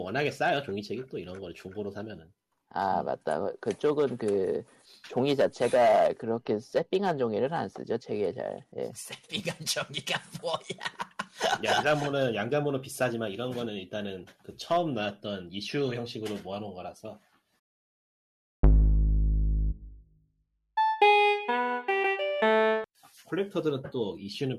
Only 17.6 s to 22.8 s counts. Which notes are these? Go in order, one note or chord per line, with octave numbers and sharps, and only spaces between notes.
G#1
A5
G#4
B3
G4
G4
D5
A3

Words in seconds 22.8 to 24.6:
콜렉터들은 또 이슈는